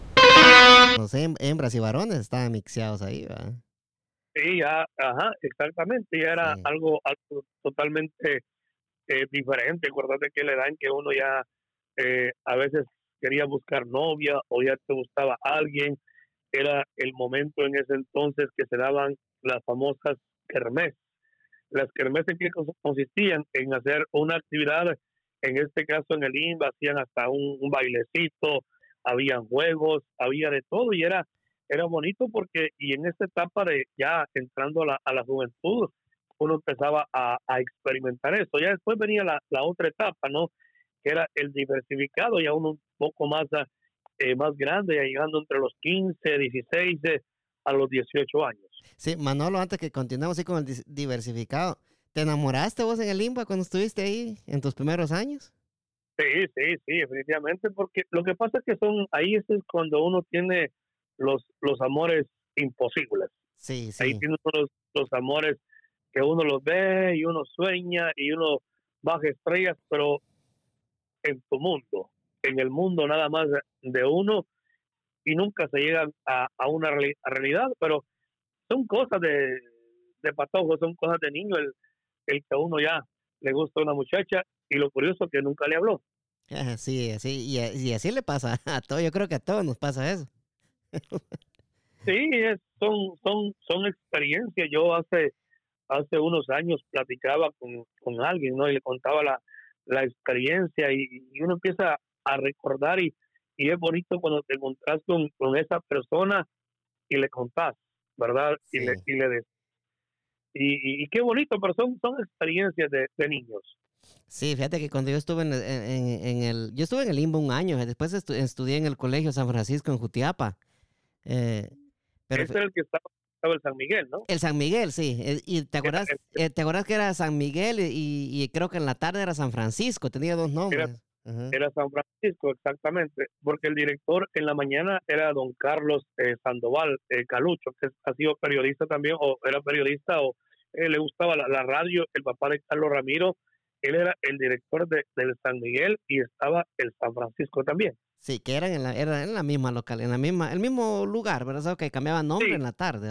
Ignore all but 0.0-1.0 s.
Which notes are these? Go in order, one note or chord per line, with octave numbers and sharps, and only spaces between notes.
C5
B4
C5
D#4
B3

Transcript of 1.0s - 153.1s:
los hembras y varones estaban mixeados ahí, ¿verdad? Sí, ya, ajá, exactamente, ya era algo, algo totalmente eh, diferente. Acuérdate que la edad en que uno ya eh, a veces quería buscar novia o ya te gustaba alguien era el momento en ese entonces que se daban las famosas kermés. Las kermés en que consistían en hacer una actividad, en este caso en el INBA, hacían hasta un, bailecito, habían juegos, había de todo y era, era bonito porque, y en esta etapa de ya entrando a la, a la juventud, uno empezaba a, experimentar eso. Ya después venía la, la otra etapa, ¿no? Que era el diversificado, ya uno un poco más eh, más grande, llegando entre los 15, 16 eh, a los 18 años. Sí, Manolo, antes que continuemos así con el diversificado, ¿te enamoraste vos en el Limba cuando estuviste ahí en tus primeros años? Sí, sí, sí, definitivamente, porque lo que pasa es que son, ahí es cuando uno tiene los, los amores imposibles. Sí, sí. Ahí tiene uno los, los amores que uno los ve y uno sueña y uno baja estrellas, pero en tu mundo, en el mundo nada más de uno, y nunca se llega a, a una realidad, pero son cosas de, de patojo, son cosas de niño, el, el que a uno ya le gusta una muchacha y lo curioso que nunca le habló. Sí, así, y, así le pasa a todo, yo creo que a todos nos pasa eso. sí, son, son, son experiencias. Yo hace, hace unos años platicaba con, con alguien, ¿no? Y le contaba la, la experiencia y, uno empieza a recordar y, y es bonito cuando te encontrás con, con esa persona y le contás, ¿verdad? Y le, y le y, y, qué bonito, pero son, son experiencias de, de niños. Sí, fíjate que cuando yo estuve en, en, el, yo estuve en el limbo un año, después estudié en el colegio San Francisco en Jutiapa. Eh, pero Ese era el que estaba, estaba, el San Miguel, ¿no? El San Miguel, sí. Eh, y te acuerdas, eh, te acuerdas que era San Miguel y, y, creo que en la tarde era San Francisco, tenía dos nombres. Era, San Francisco, exactamente, porque el director en la mañana era don Carlos eh, Sandoval Calucho, que ha sido periodista también, o era periodista, o le gustaba la, la radio, el papá de Carlos Ramiro él era el director de, del San Miguel y estaba el San Francisco también. Sí, que eran en la, era en la misma local, en la misma, el mismo lugar, ¿verdad? Que cambiaban nombre en la tarde,